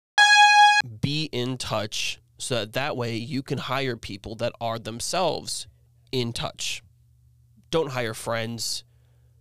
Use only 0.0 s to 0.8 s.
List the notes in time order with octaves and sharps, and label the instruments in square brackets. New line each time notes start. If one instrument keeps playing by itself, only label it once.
[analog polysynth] G#5